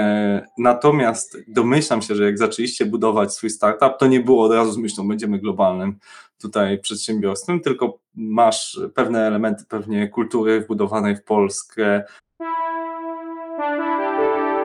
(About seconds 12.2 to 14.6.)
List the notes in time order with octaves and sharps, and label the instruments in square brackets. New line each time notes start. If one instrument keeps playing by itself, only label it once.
[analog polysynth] E4
E4
D4
E4
G4
A4
G4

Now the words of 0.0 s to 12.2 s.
natomiast domyślam się, że jak zaczęliście budować swój startup, to nie było od razu z myślą, będziemy globalnym tutaj przedsiębiorstwem, tylko masz pewne elementy pewnie kultury wbudowanej w Polskę,